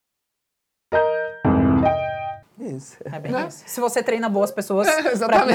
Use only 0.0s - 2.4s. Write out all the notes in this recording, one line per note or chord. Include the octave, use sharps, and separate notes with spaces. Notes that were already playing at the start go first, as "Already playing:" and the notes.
A#4 D#5 A#5 G6
C2 F2 G#2 C3 E3
D#5 G5